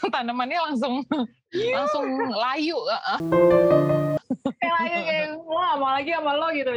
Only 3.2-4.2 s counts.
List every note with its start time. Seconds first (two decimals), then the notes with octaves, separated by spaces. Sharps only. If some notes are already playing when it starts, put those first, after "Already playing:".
Already playing: E3
3.32 F3 C5
3.51 D5
3.70 D3 D#5
3.89 D#5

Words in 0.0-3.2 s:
tanamannya langsung langsung layu